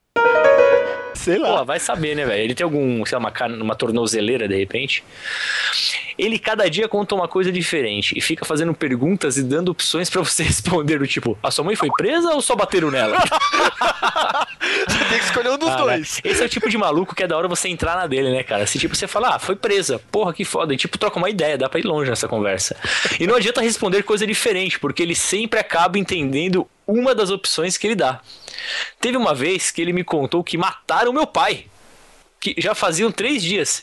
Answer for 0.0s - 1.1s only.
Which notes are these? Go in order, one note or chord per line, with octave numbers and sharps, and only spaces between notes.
A#4
B4
D#5
C#5
B4
B4